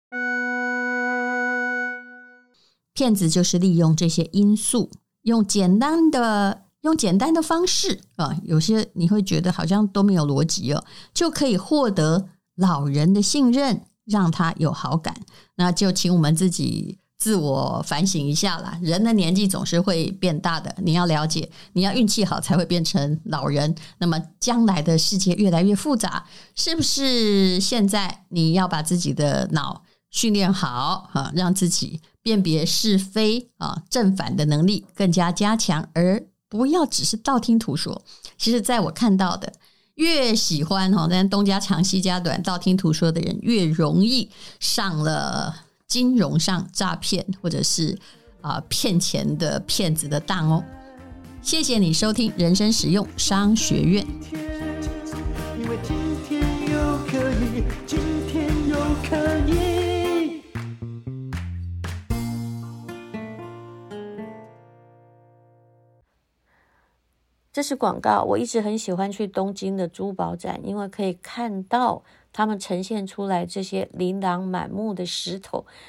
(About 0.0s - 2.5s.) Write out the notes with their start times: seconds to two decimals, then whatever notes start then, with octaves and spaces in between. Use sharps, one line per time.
0.13 B3 F#5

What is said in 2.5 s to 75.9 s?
骗子就是利用这些因素，用简单的用简单的方式啊，有些你会觉得好像都没有逻辑哦，就可以获得老人的信任，让他有好感。那就请我们自己。自我反省一下啦，人的年纪总是会变大的，你要了解，你要运气好才会变成老人。那么将来的世界越来越复杂，是不是现在你要把自己的脑训练好啊，让自己辨别是非啊，正反的能力更加加强，而不要只是道听途说。其实，在我看到的，越喜欢哈，但东家长西家短，道听途说的人，越容易上了。金融上诈骗或者是啊骗钱的骗子的当哦，谢谢你收听人生实用商学院。因为今天又可以，今天又可以。这是广告。我一直很喜欢去东京的珠宝展，因为可以看到他们呈现出来这些琳琅满目的石头，